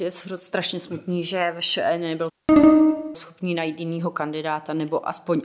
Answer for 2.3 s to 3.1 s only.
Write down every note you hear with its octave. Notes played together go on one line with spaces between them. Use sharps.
D#4
D4
D#4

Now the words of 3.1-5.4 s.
schopný najít jinýho kandidáta nebo aspoň,